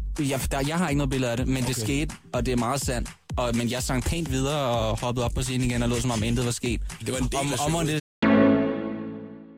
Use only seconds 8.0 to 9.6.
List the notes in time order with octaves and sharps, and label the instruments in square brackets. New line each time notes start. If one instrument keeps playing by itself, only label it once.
[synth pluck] G#1 E3 A3 C#4